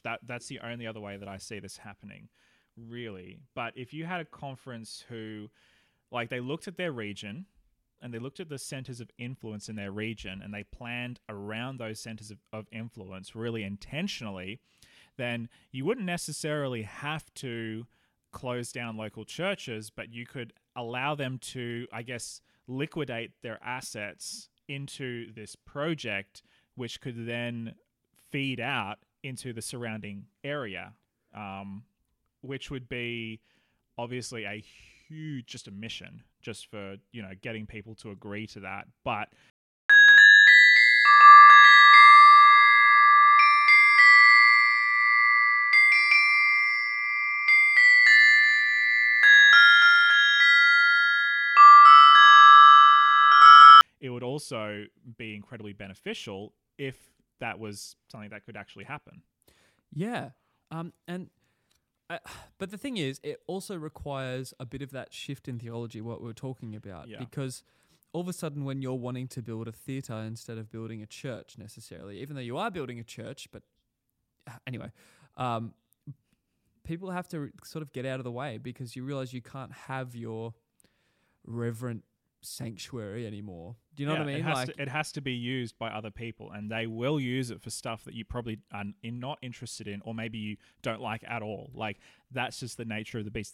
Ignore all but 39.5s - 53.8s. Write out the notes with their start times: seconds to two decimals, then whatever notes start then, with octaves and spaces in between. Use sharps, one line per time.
39.90 G#6
40.08 G#6
40.18 A6
40.47 B6
40.76 C7
41.05 D6
41.21 D6
41.50 G#6
41.64 B6
41.94 C7
43.39 D7
43.68 C7
43.98 B6
45.73 C7
45.92 D7
46.11 D7
47.48 C7
47.77 B6
48.06 A6
49.23 G#6
49.53 F6
49.82 F6
50.10 G#6
50.40 B6
51.57 D6
51.85 E6
52.15 G#6
53.32 F6
53.42 E6
53.46 F6
53.61 E6